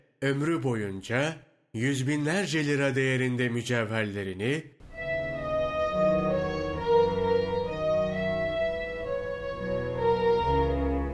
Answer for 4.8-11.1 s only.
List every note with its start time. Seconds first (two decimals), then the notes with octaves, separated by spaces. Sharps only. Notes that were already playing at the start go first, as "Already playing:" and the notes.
4.95 D#2 C#3 E3 E5
5.41 D#5
5.86 E2 D#3 F#3
6.32 C#5
6.77 F#2 E3 A#4
7.23 A#4
7.69 F#2 D#3 F#3 D#5
8.14 E5
8.60 G#2 E3
9.07 C#5
9.51 E2 B2 F#3
9.98 A#4
10.43 C#2 C#3 E3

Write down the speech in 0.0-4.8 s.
ömrü boyunca yüz binlerce lira değerinde mücevherlerini